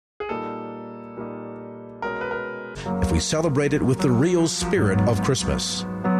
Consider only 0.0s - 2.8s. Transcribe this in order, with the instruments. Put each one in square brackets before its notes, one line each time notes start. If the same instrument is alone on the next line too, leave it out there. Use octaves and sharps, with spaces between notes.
[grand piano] G#4
A#2 G3 A#3 D#4 A4
A#2 G3 A#3 D#4
B2 G#3 C#4 A#4
B4
A#4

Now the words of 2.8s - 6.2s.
if we celebrate it with the real spirit of Christmas.